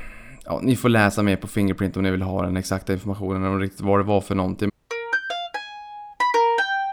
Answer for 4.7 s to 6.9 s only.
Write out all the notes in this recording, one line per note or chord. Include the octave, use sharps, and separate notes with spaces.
A#4
G6
F5
G#5
B5
A#4
G5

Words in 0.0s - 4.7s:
ja, ni får läsa mer på Fingerprint om ni vill ha den exakta informationen om riktigt vad det var för någonting.